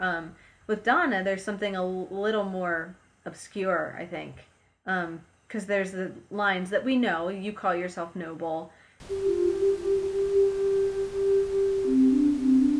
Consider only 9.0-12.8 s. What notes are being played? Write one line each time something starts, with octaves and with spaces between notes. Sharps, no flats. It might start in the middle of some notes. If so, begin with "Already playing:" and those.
G4
F4
G4
G4
G4
G4
C4
D4
C4
D4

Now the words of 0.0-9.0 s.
Um, with Donna, there's something a little more obscure, I think, because there's the lines that we know. You call yourself noble.